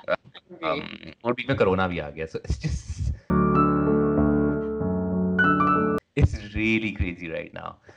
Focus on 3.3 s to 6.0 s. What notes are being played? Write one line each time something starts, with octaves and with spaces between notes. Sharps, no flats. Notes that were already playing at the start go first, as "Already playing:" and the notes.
Already playing: D2 F#3 A3 D6
D3 E6
A3
D2
A3
F#2
F#3
F#6
D3 E6
D6
E6
A3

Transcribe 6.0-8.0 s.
it's really crazy right now.